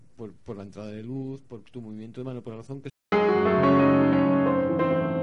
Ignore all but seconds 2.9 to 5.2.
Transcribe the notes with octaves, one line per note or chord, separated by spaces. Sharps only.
F#3 G#3 G#4
F#4
F#2
A3 A4
C#3
C#4 C#5
F#3 D#4 D#5
F#3
C#4 C#5
F#2
G#2 C4 C5
E3
C4 C5
A3